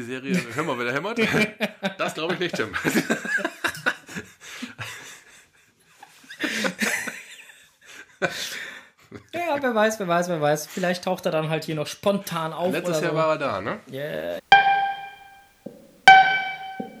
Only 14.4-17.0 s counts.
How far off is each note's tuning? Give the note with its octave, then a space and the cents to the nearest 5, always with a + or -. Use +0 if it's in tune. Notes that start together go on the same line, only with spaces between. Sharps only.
G5 +15
G5 -40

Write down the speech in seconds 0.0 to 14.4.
Serie Hör mal, wer da hämmert? Das glaube ich nicht, Tim. Ja, wer weiß, wer weiß, wer weiß. Vielleicht taucht er dann halt hier noch spontan auf. Letztes Jahr so. war er da, ne? Ja,